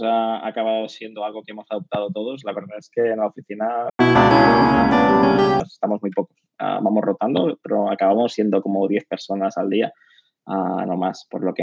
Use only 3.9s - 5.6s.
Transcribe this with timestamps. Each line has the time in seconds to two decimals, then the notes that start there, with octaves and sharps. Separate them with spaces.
3.99 B2 E4
4.15 C#2 D4
4.30 C#4 E4
4.46 A#3
4.61 C#3
4.77 C#2
4.92 B3 D4
5.08 G3
5.23 C#3 C#4
5.38 G4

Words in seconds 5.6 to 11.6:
estamos muy pocos. Ah, vamos rotando, pero acabamos siendo como 10 personas al día, uh, no más. Por lo que